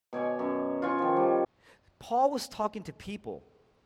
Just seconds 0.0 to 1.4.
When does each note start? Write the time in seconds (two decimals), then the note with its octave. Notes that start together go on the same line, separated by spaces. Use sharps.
0.13 B2 C#5 D5 G#5
0.39 F#2
0.82 F4 C#5 G#5 C#6
0.99 D#3 F3
1.16 G3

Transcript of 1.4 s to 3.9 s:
Paul was talking to people